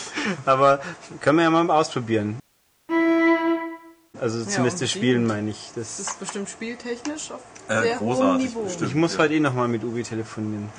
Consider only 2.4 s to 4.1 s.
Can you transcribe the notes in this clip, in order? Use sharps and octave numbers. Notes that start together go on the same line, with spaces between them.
E4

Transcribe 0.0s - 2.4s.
Aber können wir ja mal ausprobieren.